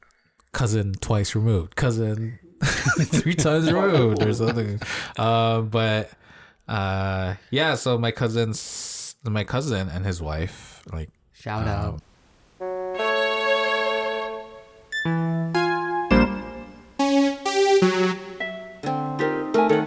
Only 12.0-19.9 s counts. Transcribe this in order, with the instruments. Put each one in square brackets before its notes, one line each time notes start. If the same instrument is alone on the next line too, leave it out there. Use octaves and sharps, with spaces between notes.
[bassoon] F#3
[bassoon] A3 [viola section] C#5
[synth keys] A6
E3
F4 G#5
A#1 G3 A#3 D4 C5 E7
[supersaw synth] C#4
G4
F#3
[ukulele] E5
[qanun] D3 C4
[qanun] C4 D#4 [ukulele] F4 G4 A#4
[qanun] A3 [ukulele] A#4 G#5
[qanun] D#3 F#5 [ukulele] A4 A#4 C#5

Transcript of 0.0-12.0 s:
cousin twice removed, cousin three times removed or something. Uh, but uh, yeah, so my cousins, my cousin and his wife, like Shout out.